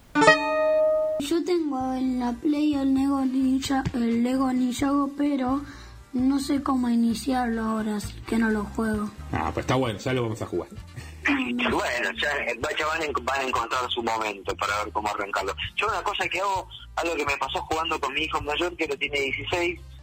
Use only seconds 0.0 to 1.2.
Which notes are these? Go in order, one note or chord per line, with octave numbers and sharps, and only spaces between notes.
D4
A4
D#5